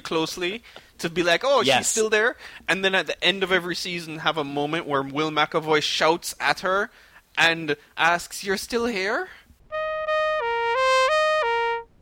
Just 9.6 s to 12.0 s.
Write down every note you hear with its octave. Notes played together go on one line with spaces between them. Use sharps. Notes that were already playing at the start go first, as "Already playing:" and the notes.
D#5
D#5
A#4
C5
D#5
A#4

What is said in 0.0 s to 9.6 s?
closely to be like, oh, she's still there. And then at the end of every season, have a moment where Will McAvoy shouts at her and asks, "You're still here?"